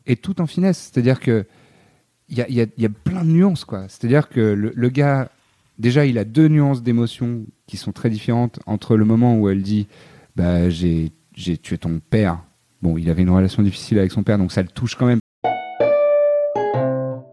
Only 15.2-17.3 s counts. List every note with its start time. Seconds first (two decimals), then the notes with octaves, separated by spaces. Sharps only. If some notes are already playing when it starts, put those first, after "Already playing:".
15.44 F#5
15.80 D5
16.55 G#4
16.74 C3